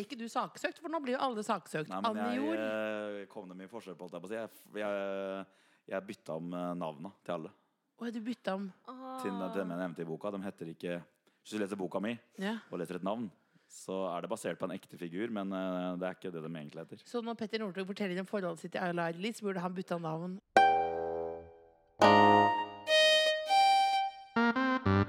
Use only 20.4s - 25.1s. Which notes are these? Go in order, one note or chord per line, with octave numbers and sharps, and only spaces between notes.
E2 G5
G#2 G#3 D4 F4 A#5
D#5
G5
A#3
C4
G2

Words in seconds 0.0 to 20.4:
ikke du saksøkt? For nå blir jo alle saksøkt. Nei, men jeg, eh, kom dem i forskjell på, holdt jeg på å si. Jeg, jeg, jeg bytta om eh, navna til alle. Å, du bytta om. Til til dem jeg nevnte i boka. De heter ikke Hvis du leser boka mi Ja. og leser et navn, så er det basert på en ekte figur, men eh, det er ikke det de egentlig heter. Så når Petter Northug forteller om forholdet sitt til Ayla Arlis, burde han bytta navn